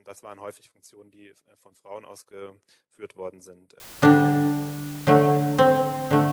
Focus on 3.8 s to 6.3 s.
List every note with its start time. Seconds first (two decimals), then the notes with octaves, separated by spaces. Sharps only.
4.02 D3 G3 D4
5.07 D3 F#3 A3
5.58 C4
6.11 D3 A3